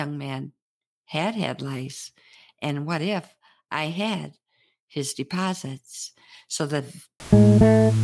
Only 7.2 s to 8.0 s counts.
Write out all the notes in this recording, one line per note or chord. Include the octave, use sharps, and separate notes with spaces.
A2 G#3
A3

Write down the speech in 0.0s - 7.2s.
young man had had lice and what if I had his deposits. So the